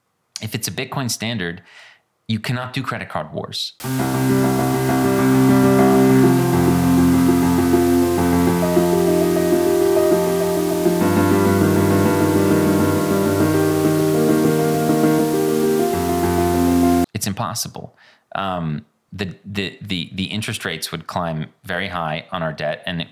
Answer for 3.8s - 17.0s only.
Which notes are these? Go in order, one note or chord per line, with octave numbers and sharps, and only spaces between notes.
C3
C2
C3
G3
C2
C2
C3
C2
G3
C3
C3
G3
G3
C2
C3
C3
F3
C4
F2
F3
C4
F2
F2
F3
F2
F2
F3
C4
C4
F2
F2
F2
D#5
F3
G4
D#4
D#5
D#5
F3
G4
G4
D#5
F3
G4
D#5
D#4
D#4
F3
G2
G2
G3
G2
D#3
G2
G2
G2
D#3
G3
D#3
G2
G2
G2
G3
G2
D#3
G4
G4
D#3
G4
A#3
D#3
D#3
A#3
A#3
D#3
D#3
D#3
G4
A#3
G4
F4
F2
F4
F2
F4
C4
C4
F4